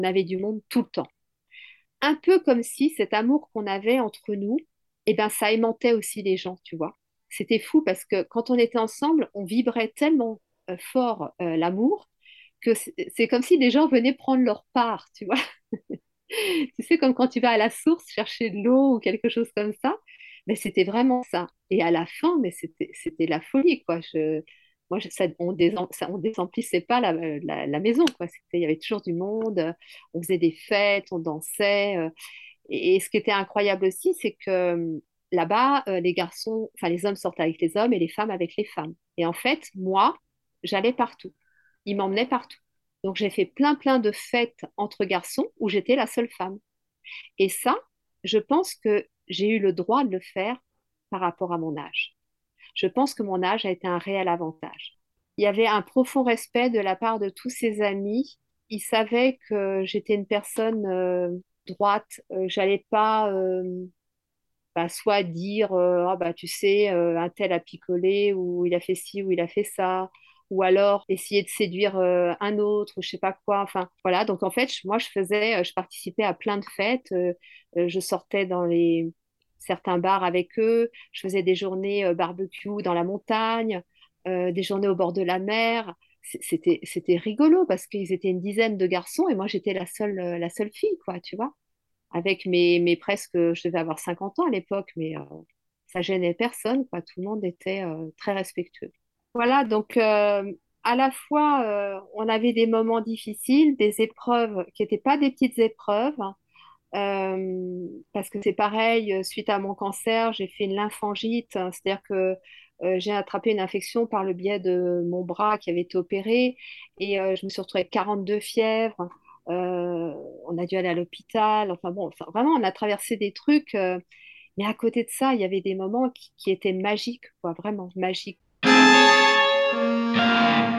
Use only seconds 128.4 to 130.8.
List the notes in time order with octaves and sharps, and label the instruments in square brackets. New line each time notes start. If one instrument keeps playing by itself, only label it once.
[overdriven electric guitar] A3 C4 [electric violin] G#4 A5
[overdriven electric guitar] C#5
[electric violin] A#3
[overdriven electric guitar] A2 F5